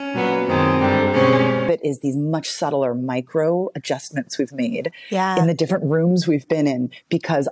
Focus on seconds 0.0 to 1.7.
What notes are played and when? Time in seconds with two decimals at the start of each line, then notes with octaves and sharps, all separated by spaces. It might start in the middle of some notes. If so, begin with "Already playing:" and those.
Already playing: C#4
0.14 A#2 F#3 B3
0.47 F#2 D#3 G#3 C4
0.80 G2 D3 G3
1.13 B2 G#3 C4 C#4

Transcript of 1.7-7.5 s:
it is these much subtler micro adjustments we've made yeah. in the different rooms we've been in because